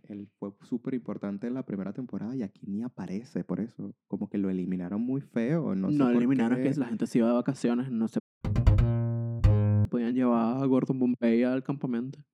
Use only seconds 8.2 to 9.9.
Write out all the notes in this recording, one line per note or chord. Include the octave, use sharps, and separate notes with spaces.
G#2
A#2
G#2
A#2
G#2